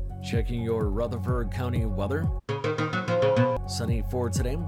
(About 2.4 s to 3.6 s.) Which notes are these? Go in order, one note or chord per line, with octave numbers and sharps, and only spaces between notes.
C#3
D#3
D#3
F#3
F3
C#3
B2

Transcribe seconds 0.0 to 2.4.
Checking your Rutherford County weather.